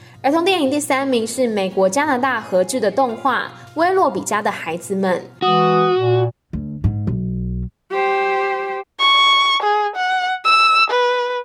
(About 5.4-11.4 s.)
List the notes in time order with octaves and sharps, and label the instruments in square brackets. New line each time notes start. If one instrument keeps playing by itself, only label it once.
[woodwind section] E3 G#3 D#6 [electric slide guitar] F#4
[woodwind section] A#2
[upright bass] D2
G#2
B1
[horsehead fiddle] G4 C5
[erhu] C#6
G#4
F#5
E6
B4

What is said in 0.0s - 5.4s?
儿童电影第三名是美国加拿大合制的动画《威洛比家的孩子们》，